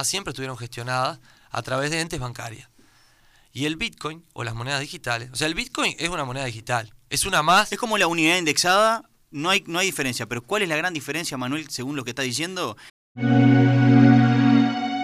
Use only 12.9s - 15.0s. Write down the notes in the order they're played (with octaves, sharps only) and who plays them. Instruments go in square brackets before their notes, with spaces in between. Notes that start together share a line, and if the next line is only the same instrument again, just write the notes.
[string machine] B2 A#3 C#4 F#5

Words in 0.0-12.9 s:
Siempre estuvieron gestionadas a través de entes bancarias. Y el Bitcoin o las monedas digitales, o sea, el Bitcoin es una moneda digital, es una más. Es como la unidad indexada, no hay, no hay diferencia. Pero ¿cuál es la gran diferencia, Manuel, según lo que estás diciendo?